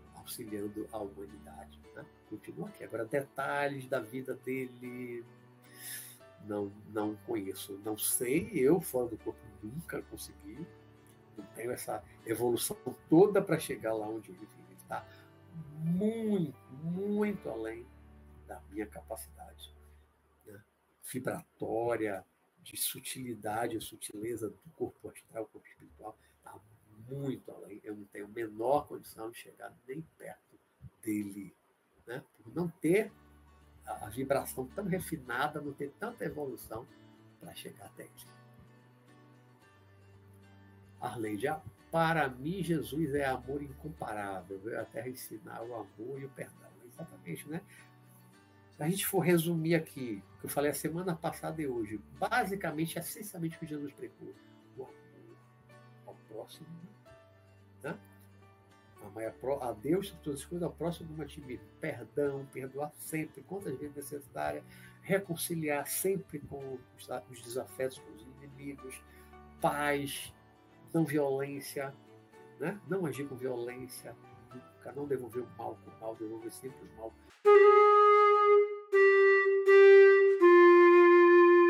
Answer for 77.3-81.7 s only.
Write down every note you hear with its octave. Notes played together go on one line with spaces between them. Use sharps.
G#4
G4
G#4
G4
G4
F4